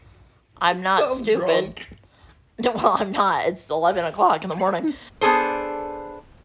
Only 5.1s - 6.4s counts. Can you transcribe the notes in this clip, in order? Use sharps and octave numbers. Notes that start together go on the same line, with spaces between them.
B3 D4 G#4 A4 C5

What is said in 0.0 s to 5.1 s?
I'm not I'm stupid. drunk. Well, I'm not. It's 11 o'clock in the morning.